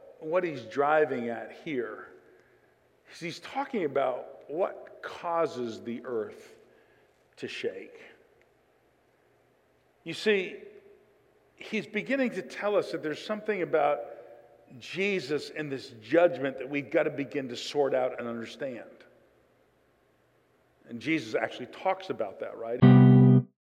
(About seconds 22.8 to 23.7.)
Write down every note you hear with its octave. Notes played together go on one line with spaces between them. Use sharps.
C3 G3 B3 G4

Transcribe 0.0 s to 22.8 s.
what he's driving at here, he's talking about what causes the earth to shake. You see, he's beginning to tell us that there's something about Jesus and this judgment that we've got to begin to sort out and understand. And Jesus actually talks about that, right?